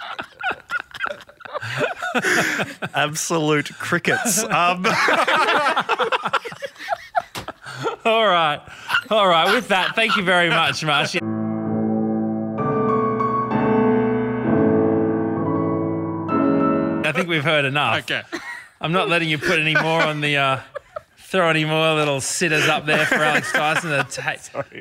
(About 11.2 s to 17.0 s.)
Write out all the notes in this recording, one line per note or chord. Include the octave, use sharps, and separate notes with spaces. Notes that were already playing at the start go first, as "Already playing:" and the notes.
Already playing: A1 A2 E3
A1 A2 E3
C#2 B2 A3 D6
C#6
C#6
C#2 B2 A3 A5
G#1 F#2 E3 A3
G#1 F#2 E3 A3 C#6
B5
C#6
F#1 F#2 E3 G#3 E6
E6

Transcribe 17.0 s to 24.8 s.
I think we've heard enough. Okay. I'm not letting you put any more on the. Uh, Throw any more little sitters up there for Alex Dyson to ta-